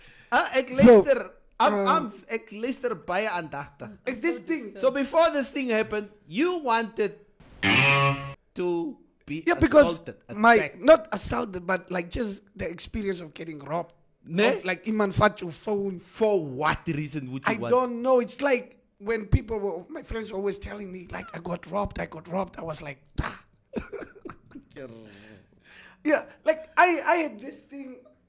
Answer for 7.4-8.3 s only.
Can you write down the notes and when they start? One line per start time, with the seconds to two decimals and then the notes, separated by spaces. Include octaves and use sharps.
7.64 G2
7.70 A2
7.76 C3
7.82 C#3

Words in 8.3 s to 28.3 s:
to be Yeah, because assaulted, my attacked. not assaulted, but like just the experience of getting robbed. Nee? Of, like iman vat your phone. for what reason would you I want don't know. It's like when people were my friends were always telling me like I got robbed, I got robbed. I was like, ah. yeah, like I I had this thing